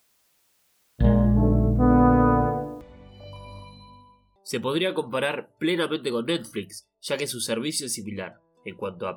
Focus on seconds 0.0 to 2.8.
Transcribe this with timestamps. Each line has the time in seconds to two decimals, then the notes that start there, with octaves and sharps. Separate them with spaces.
1.00 A#1 A#2 G#3
1.36 B1 D3 A3
1.79 A#2 D3 B3